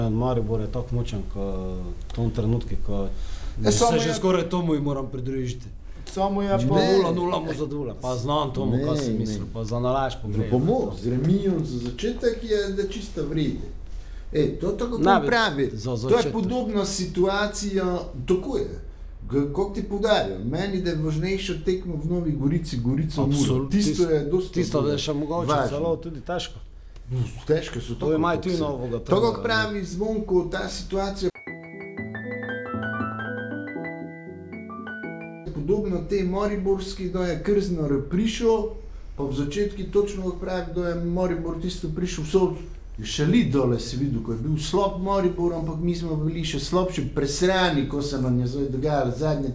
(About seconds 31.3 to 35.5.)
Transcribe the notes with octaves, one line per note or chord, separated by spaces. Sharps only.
C#7
E3 B6
C#7
G3
C#7
A2 B6
A6
B3
B6
A6
B3 G6
E6
A2
F#6
D6
A2 E6
E6
G6
B3 F#6
G6
D4 F#6
B6
E3
B6
E3
F#2
A3 C#7
D6
A3
F#6
E3 C#7
D7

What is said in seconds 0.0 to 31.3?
vem, Maribor je tako močen, ko v tom trenutku, ko Ja, samo se že je- skoraj tomu moram pridružiti. Samo je Pa Ne. nula, nula mu zadula, pa znam Ne, kaj ne. mislil, pa za nalaž Za pogledaj. pomoč, z remijem za začetek je, da čisto vride. E, to tako Ne, kot pravi. za To je začetek. podobna situacija, tako je. Kako ti podarjam, meni je važnejša tekma v Novi Gorici, Gorica Muro. Absolutno. Tisto je dosti. Tisto je še mogoče važno. celo tudi težko. Težke so To imajo kot tudi novega Tako kot pravi zvonko, ta situacija